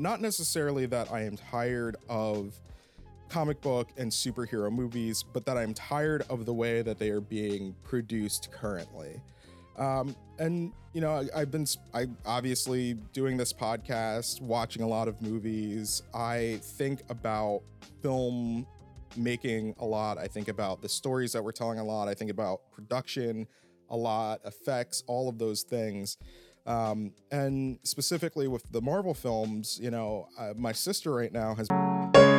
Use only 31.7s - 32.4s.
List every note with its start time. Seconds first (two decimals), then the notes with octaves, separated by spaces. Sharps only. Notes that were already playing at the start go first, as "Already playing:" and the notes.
Already playing: C#3 F#3 A3
32.14 C#3 G#3 C#5